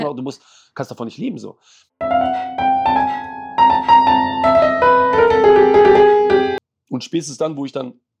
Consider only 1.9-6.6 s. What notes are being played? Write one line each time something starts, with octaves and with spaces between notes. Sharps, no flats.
E5
F5
F#5
G5
A5
G#5
A#5
A5
A#5
A5
E5
E5
D#5
B4
A4
A#4
A4
G#4
G4
G#4
G4
G#4
G4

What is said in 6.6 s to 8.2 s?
Und spätestens dann, wo ich dann